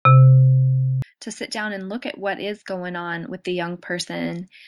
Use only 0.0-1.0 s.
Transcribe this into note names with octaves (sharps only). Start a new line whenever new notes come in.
C3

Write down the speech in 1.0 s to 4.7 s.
to sit down and look at what is going on with the young person